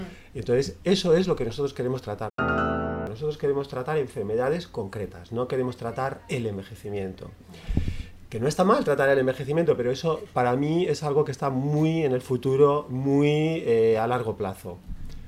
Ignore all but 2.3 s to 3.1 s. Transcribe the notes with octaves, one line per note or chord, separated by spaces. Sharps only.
E2 C3 E3 A3 D#6 F6
D#6 F6
E6 F#6